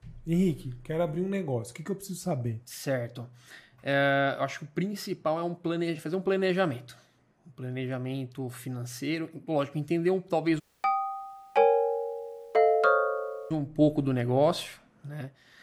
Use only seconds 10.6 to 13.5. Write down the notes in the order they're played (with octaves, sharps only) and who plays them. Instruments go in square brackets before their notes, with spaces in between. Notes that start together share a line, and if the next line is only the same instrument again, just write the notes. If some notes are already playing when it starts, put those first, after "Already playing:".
[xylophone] G5 D#6
A#4 C#5 G5 G#5
A4 D#5 F5
C5 C#5 C#6 D#6 F6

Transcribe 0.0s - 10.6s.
Henrique, quero abrir um negócio. O que, que eu preciso saber? Certo. É, acho que o principal é um planeja, fazer um planejamento. Um planejamento financeiro. Lógico, entender um, talvez